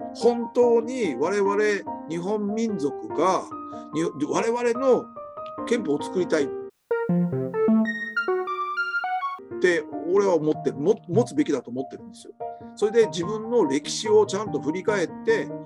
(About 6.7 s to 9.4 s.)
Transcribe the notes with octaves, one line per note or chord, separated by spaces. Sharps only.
A#4
F3
C3
A4
A3
A#6
F6
F#4
D6
F6
F#5
C#6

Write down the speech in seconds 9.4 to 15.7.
て俺は思ってる持つべきだと思ってるんですよ。それで自分の歴史をちゃんと振り返って